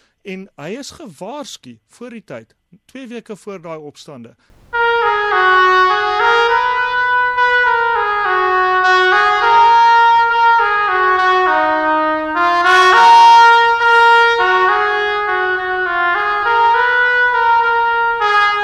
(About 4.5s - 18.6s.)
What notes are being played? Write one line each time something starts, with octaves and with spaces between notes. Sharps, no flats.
A#4
G#4
F#4
G#4
A#4
B4
B4
A#4
G#4
F#4
F#4
G#4
A#4
A#4
G#4
F#4
F#4
D#4
F4
F#4
A#4
A#4
F#4
G#4
F#4
F#4
F4
G#4
A#4
B4
A#4
A#4
G#4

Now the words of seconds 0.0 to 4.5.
En hy is gewaarsku voor die tyd, 2 weke voor daai opstande,